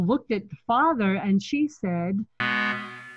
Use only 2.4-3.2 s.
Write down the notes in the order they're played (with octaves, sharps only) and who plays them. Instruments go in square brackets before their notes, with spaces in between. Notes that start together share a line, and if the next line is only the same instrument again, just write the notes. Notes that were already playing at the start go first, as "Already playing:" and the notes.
Already playing: [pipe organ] B2 G#3 B3